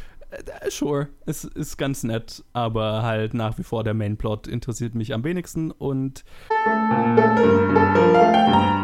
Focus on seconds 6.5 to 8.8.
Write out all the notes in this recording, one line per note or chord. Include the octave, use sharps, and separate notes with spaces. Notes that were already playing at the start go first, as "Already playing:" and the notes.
Already playing: A4
A3
A#2
A3 A4
A#4
G2
G2
A4
F3 A#4
F5
A3
G5
G2
A#5